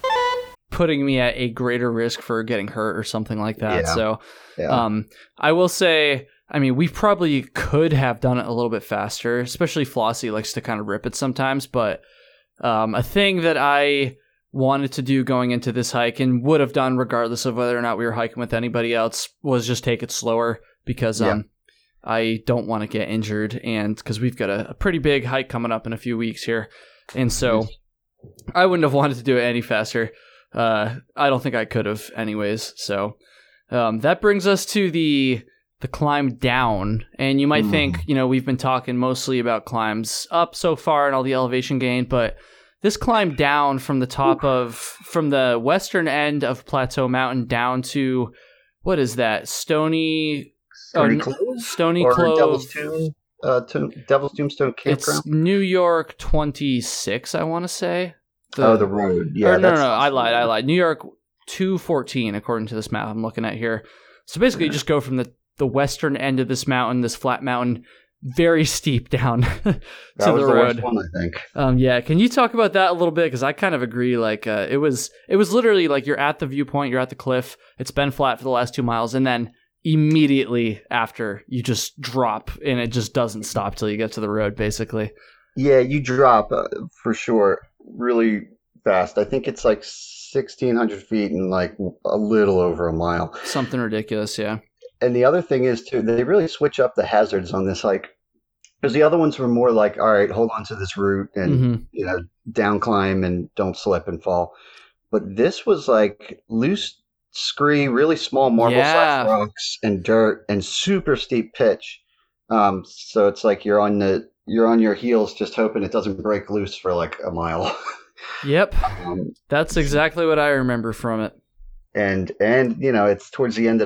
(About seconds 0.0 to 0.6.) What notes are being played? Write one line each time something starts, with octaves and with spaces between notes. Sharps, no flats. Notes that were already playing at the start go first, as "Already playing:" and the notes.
C5
A5
B4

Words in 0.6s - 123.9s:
putting me at a greater risk for getting hurt or something like that Yeah. so Yeah. Um, I will say, I mean, we probably could have done it a little bit faster, especially Flossie likes to kind of rip it sometimes. But um, a thing that I wanted to do going into this hike and would have done regardless of whether or not we were hiking with anybody else was just take it slower because um, I don't want to get injured and because we've got a, a pretty big hike coming up in a few weeks here. And so I wouldn't have wanted to do it any faster. Uh, I don't think I could have, anyways. So um, that brings us to the the climb down, and you might Hmm. think, you know, we've been talking mostly about climbs up so far and all the elevation gain, but this climb down from the top of from the western end of Plateau Mountain down to what is that Stony Stony n- Clove? Stony or Clove? Devil's Tomb, uh, Tomb, Devil's Tombstone it's New York twenty six, I want to say. oh, the road. Yeah, or no, no, no, I lied. I lied. New York 214, according to this map I'm looking at here. So basically, you just go from the, the western end of this mountain, this flat mountain, very steep down to That the was the road. worst one, I think. Um, yeah, can you talk about that a little bit? Because I kind of agree. Like, uh, it was it was literally like you're at the viewpoint, you're at the cliff. It's been flat for the last two miles, and then immediately after you just drop, and it just doesn't stop till you get to the road. Basically, Yeah, you drop uh, for sure really fast. I think it's like 1,600 feet and like a little over a mile. something ridiculous. Yeah. and the other thing is too, they really switch up the hazards on this like because the other ones were more like, all right, hold on to this route and Mhm. you know down climb and don't slip and fall. But this was like loose scree, really small marble Yeah. sized rocks and dirt and super steep pitch. Um, so it's like you're on the you're on your heels just hoping it doesn't break loose for like a mile. Yep, um, that's exactly what I remember from it. and and you know it's towards the end of